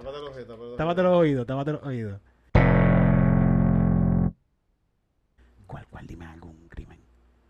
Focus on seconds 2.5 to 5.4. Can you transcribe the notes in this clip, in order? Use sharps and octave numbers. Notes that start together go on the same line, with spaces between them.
F1 A2